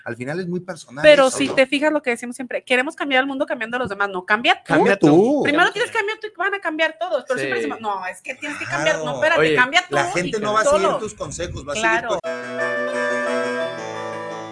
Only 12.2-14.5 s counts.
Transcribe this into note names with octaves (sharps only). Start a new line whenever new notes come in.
B2 E5
B2
B2 D5
B2
C5
B2 D5
B2
B2 E5
B2
E3 D5
A2
E3 D5
E3
A2 D5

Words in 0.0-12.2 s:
Al final es muy personal. Pero eso, si ¿no? te fijas lo que decimos siempre, queremos cambiar el mundo cambiando a los demás, no cambia tú. Cambia tú. Primero tienes que cambiar tú y van a cambiar todos, pero Sí. siempre decimos, no, es que tienes que cambiar, no, Claro. espérate, Oye, cambia tú. La gente no va a seguir tus consejos, va a seguir tu Claro.